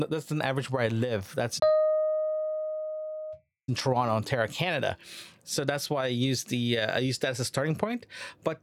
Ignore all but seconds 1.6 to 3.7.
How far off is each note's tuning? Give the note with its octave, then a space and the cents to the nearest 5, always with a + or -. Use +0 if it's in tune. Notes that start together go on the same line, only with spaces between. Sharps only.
D#5 -5